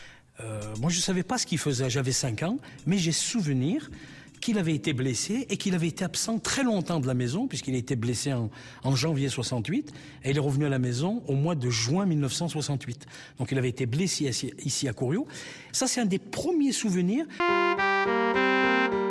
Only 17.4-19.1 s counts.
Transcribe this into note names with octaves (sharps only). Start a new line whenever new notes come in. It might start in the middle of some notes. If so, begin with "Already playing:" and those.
Already playing: F4
G3
G3 G4
G3 A#3
G3 C4
A#3
G3